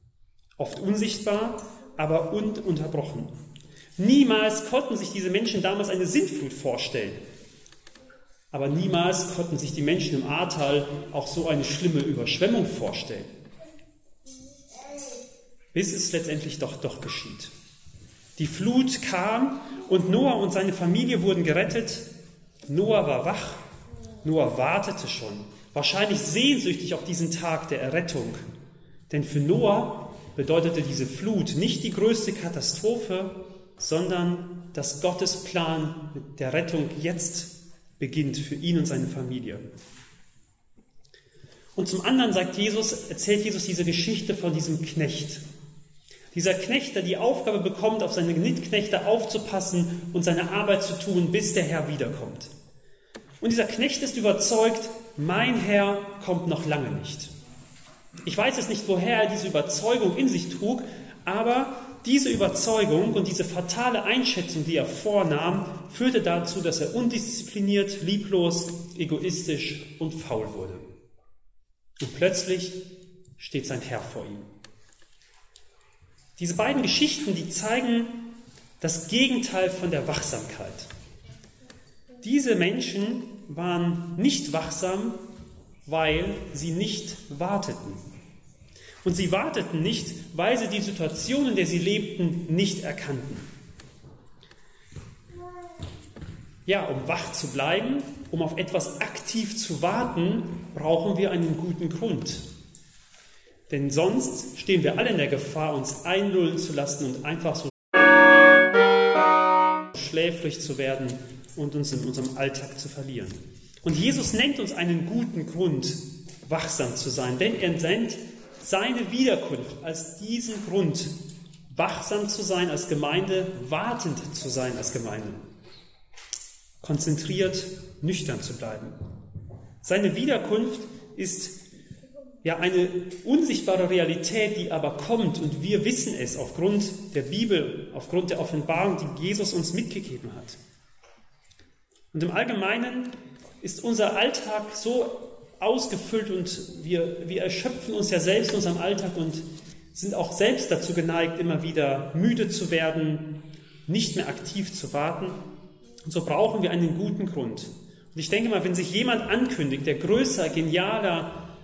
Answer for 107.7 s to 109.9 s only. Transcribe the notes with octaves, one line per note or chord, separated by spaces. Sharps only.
E3 F#3 A#3 D4 F#4 C#5
G3 A#4
F#3 D#4 F#4